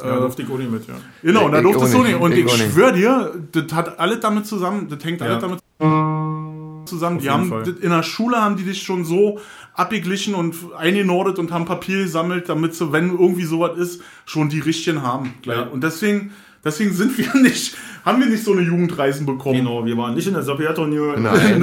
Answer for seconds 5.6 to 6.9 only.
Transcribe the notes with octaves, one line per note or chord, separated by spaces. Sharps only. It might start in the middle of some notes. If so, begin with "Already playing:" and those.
D#3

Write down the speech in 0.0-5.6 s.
Äh, Ja, durfte ich auch nicht mit, ja. Genau, da Ich durftest auch nicht. Und Ich ich, schwöre dir, das hat alles damit zusammen, das hängt alles Ja, damit